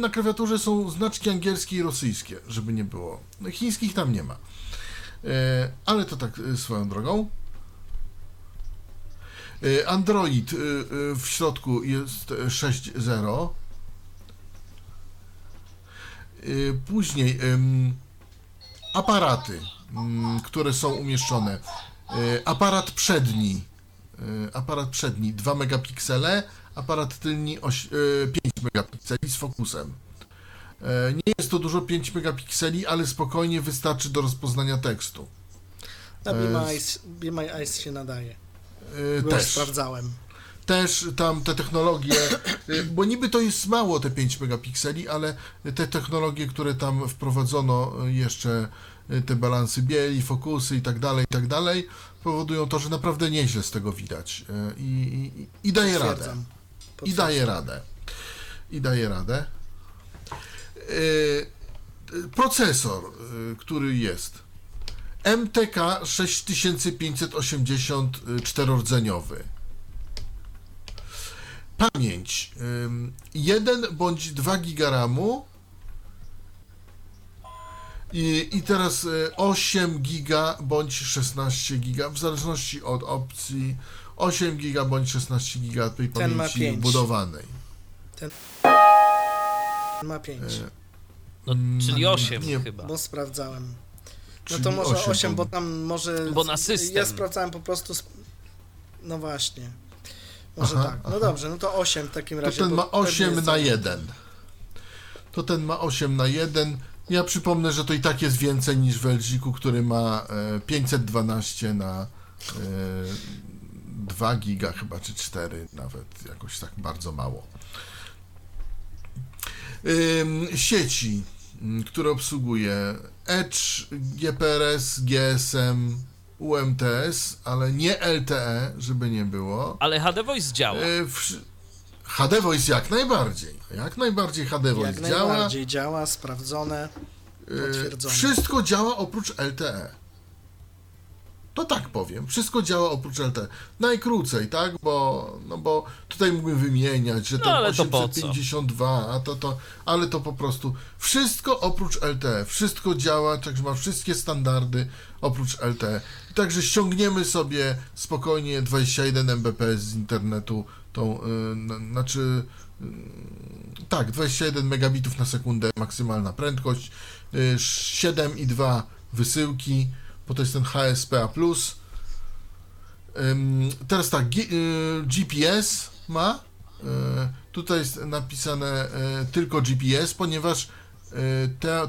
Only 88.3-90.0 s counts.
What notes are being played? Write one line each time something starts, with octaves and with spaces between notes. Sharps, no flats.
D#5 G#5